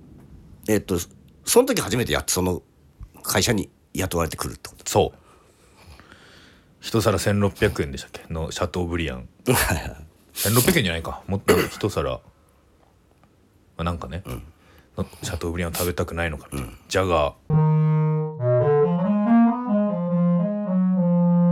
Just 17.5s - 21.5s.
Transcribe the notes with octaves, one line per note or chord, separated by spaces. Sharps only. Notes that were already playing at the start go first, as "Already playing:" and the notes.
Already playing: D#3
B2
D3
F3
F#3
G#3
A#3
B3
G#3
F3
F3
G#3
F#3
F3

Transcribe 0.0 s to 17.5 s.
えっとその時初めてやってその会社に雇われてくるってことそう。一皿1600円でしたっけ？のシャトーブリアン 1600円じゃないか。もっと一皿、まあ、なんかね、のシャトーブリアンを食べたくないのかみたいな、ジャガー